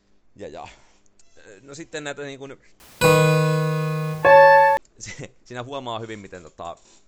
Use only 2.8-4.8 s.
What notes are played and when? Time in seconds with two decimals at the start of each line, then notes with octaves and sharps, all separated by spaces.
3.01 D#3 B4
4.25 C#5 A5